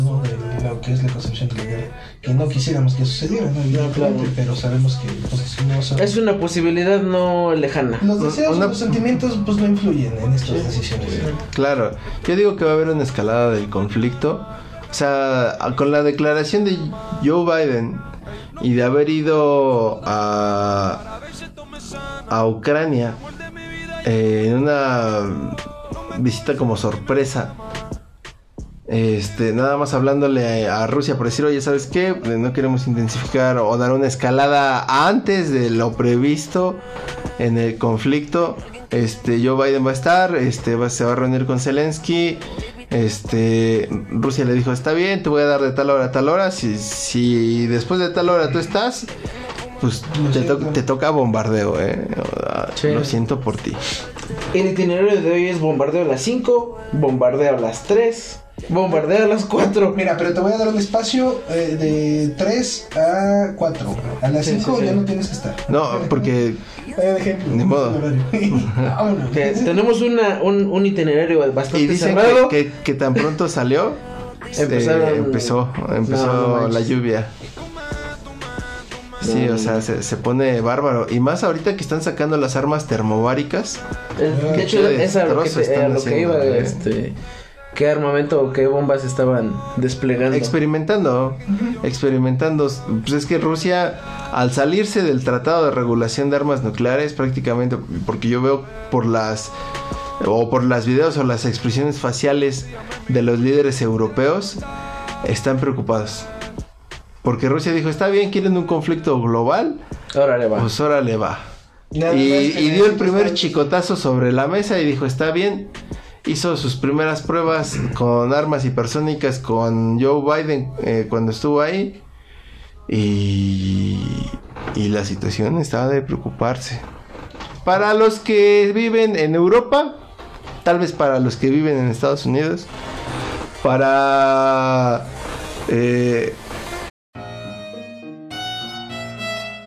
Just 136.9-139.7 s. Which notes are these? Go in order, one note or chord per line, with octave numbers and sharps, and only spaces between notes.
A#1 D#5
G#2
A#3
D#3
A#1 F#5
A#2
A#1 E5
G#3 E5